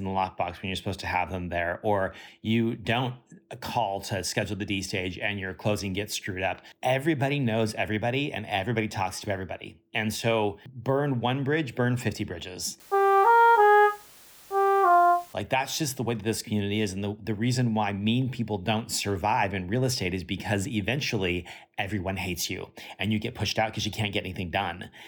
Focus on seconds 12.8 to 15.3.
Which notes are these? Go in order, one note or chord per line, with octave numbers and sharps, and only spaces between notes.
G4
A#4
G#4
G4
F4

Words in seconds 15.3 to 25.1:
Like that's just the way that this community is. And the, the reason why mean people don't survive in real estate is because eventually everyone hates you and you get pushed out because you can't get anything done.